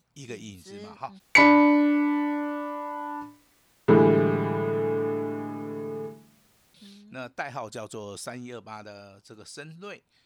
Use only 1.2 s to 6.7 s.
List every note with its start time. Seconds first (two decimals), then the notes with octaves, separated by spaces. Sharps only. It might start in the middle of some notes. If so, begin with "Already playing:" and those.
1.35 D4 B5 B6 C#7
3.88 A2 D3 E3 G3 G#3